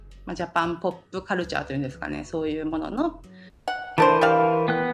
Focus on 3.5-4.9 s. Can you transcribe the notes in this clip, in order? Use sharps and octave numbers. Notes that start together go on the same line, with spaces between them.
F#5
E3 A3 D4 A#4 C5
G3 D5 F5
B3 G5 F#6